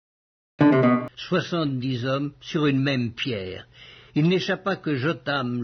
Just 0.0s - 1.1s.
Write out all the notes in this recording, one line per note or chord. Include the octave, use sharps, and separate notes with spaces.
D3
C3
B2